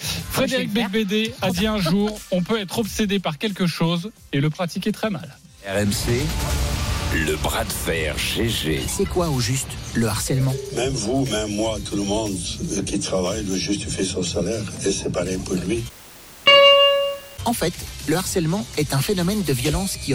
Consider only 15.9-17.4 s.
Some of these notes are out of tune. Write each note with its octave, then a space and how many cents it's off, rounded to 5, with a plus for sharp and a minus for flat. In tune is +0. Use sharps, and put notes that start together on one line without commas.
C#5 +20